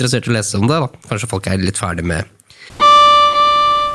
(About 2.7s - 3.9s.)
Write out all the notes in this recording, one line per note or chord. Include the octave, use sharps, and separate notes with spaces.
D5
D5